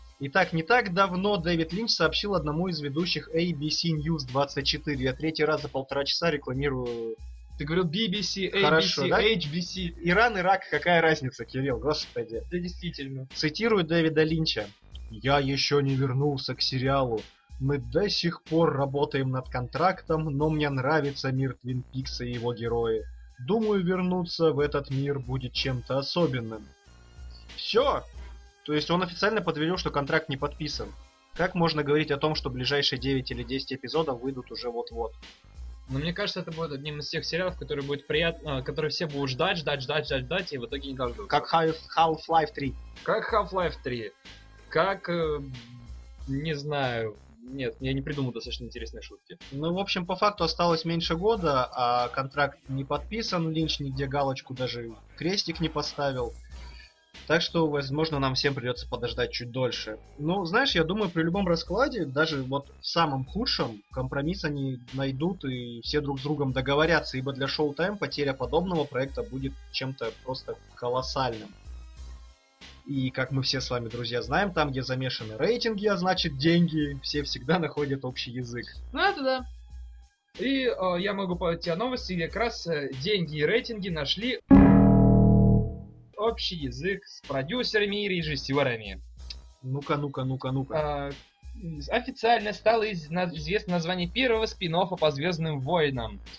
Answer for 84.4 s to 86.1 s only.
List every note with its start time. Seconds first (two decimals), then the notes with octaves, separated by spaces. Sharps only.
84.51 D#1 G2 G3 C#4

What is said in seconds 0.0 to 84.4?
Итак, не так давно Дэвид Линч сообщил одному из ведущих ABC News 24. Я третий раз за полтора часа рекламирую Ты говорил BBC, ABC, Хорошо, да? HBC. Иран, Ирак, какая разница, Кирилл, господи. Да действительно. Цитирую Дэвида Линча. «Я еще не вернулся к сериалу. Мы до сих пор работаем над контрактом, но мне нравится мир Твин Пикса и его герои. Думаю, вернуться в этот мир будет чем-то особенным». Все. То есть он официально подтвердил, что контракт не подписан. Как можно говорить о том, что ближайшие 9 или 10 эпизодов выйдут уже вот-вот? Но мне кажется, это будет одним из тех сериалов, который будет приятно, которые все будут ждать, ждать, ждать, ждать, ждать, и в итоге не дождутся. Как Half- Half-Life 3. Как Half-Life 3. Как, э, не знаю, нет, я не придумал достаточно интересные шутки. Ну, в общем, по факту осталось меньше года, а контракт не подписан, Линч нигде галочку, даже крестик не поставил. Так что, возможно, нам всем придется подождать чуть дольше. Ну, знаешь, я думаю, при любом раскладе, даже вот в самом худшем, компромисс они найдут и все друг с другом договорятся, ибо для Showtime потеря подобного проекта будет чем-то просто колоссальным. И, как мы все с вами, друзья, знаем, там, где замешаны рейтинги, а значит деньги, все всегда находят общий язык. Ну это да. И э, я могу пойти о новости, где как раз э, деньги и рейтинги нашли